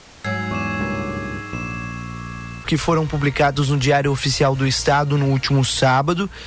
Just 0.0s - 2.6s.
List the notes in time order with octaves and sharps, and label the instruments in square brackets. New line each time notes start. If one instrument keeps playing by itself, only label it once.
[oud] G#2 F#3 [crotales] E6 G#6 C7
[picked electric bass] E2 [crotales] C#6 D6 E7
[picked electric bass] C#2 G2 A#2
[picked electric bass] A#1 [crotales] E7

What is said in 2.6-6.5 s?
que foram publicados no Diário Oficial do Estado no último sábado,